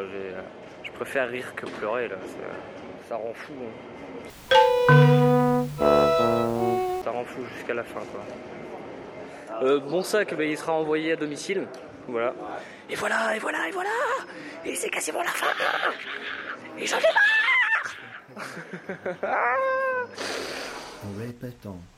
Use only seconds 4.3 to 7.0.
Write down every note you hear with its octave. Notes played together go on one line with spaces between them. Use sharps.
B4 C5 A5
D3 B3
D2 B4 E5
A#2
F#4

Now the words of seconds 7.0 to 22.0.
Ça rend fou jusqu'à la fin quoi. Euh, mon sac, ben, il sera envoyé à domicile. Voilà. Et voilà, et voilà, et voilà Et c'est quasiment la fin Et j'en ai En répétant